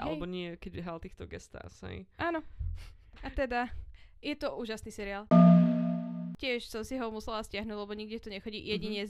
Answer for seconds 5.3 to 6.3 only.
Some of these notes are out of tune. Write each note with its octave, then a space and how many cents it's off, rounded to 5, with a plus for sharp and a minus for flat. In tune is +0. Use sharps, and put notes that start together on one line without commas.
F3 +0 A#3 +45 E5 +30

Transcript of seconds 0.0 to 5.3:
Hej. Alebo nie, keď hral týchto gestás, hej. Áno. A teda, je to úžasný seriál.